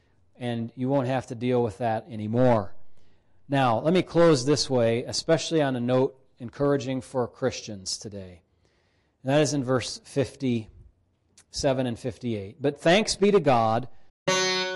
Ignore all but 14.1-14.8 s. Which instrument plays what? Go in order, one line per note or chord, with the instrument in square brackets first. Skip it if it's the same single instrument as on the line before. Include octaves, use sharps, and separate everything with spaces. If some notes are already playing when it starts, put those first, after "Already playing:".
[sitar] F#3